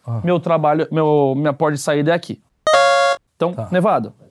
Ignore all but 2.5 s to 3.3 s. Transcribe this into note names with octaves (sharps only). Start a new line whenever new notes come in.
D#5
C#5 F5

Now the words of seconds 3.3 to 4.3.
Então, Nevada,